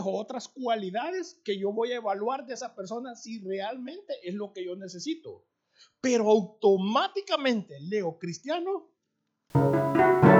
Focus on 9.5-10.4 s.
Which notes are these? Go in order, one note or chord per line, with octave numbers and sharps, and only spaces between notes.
C#3
E4
E4 F#4
D3 F#3 A#3 E4 A4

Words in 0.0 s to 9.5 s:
o otras cualidades que yo voy a evaluar de esa persona si realmente es lo que yo necesito. Pero automáticamente leo cristiano,